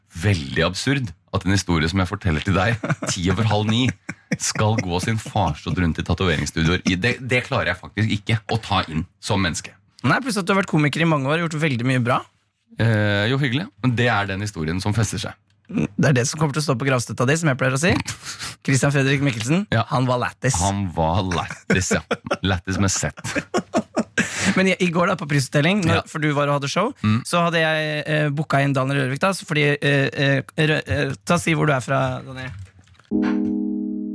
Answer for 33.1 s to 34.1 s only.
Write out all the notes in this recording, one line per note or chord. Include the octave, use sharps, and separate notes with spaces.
G#3 B3 D#4